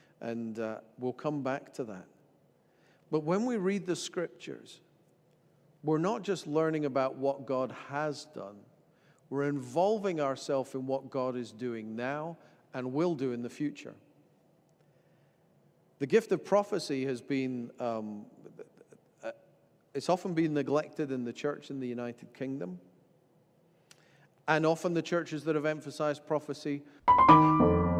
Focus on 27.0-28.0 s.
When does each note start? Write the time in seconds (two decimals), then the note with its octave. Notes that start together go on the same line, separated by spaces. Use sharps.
27.08 B5
27.18 C6
27.28 D#3 B5 D6
27.60 F2